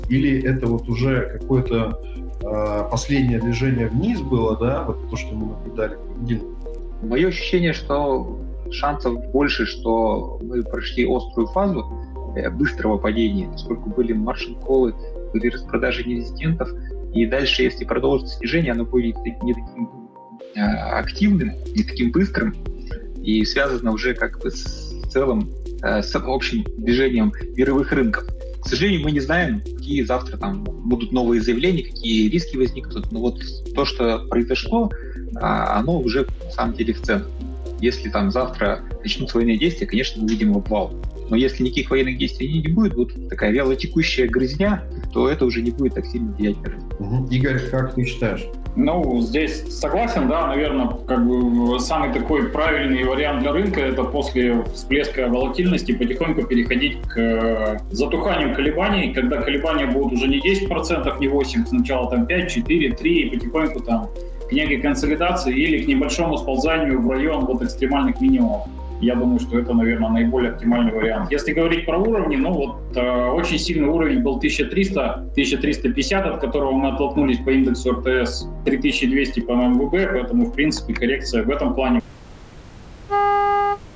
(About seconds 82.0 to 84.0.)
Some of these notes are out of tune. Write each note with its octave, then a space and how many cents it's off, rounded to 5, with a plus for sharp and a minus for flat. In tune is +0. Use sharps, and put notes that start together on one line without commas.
G#4 -40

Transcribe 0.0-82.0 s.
Или это вот уже какое-то э, последнее движение вниз было, да, вот то, что мы наблюдали в понедельник? Мое ощущение, что шансов больше, что мы прошли острую фазу э, быстрого падения, поскольку были маршин-колы, были распродажи нерезидентов, и дальше, если продолжится снижение, оно будет не таким э, активным, не таким быстрым, и связано уже как бы с целым с общим движением мировых рынков. К сожалению, мы не знаем, какие завтра там будут новые заявления, какие риски возникнут. Но вот то, что произошло, а, оно уже на самом деле в ценах. Если там завтра начнутся военные действия, конечно, мы увидим обвал. Но если никаких военных действий не будет, вот такая вялотекущая грызня, то это уже не будет так сильно влиять на рынок. Игорь, как ты считаешь? Ну, здесь согласен, да, наверное, как бы самый такой правильный вариант для рынка это после всплеска волатильности потихоньку переходить к э, затуханию колебаний, когда колебания будут уже не 10%, не 8%, сначала там 5, 4, 3, и потихоньку там к некой консолидации или к небольшому сползанию в район вот экстремальных минимумов. Я думаю, что это, наверное, наиболее оптимальный вариант. Если говорить про уровни, ну вот э, очень сильный уровень был 1300, 1350, от которого мы оттолкнулись по индексу РТС, 3200 по МВБ, поэтому, в принципе, коррекция в этом плане